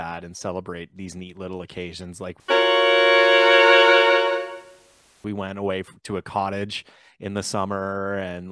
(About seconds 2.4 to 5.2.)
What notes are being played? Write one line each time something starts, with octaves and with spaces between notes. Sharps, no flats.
F4 F#4 A#4 C#5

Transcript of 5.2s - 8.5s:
we went away to a cottage in the summer and